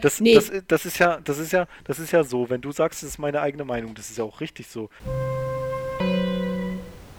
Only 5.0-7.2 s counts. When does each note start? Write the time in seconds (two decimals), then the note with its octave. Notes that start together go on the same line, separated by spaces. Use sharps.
5.05 C3 D#3 C5
6.00 F#3 B4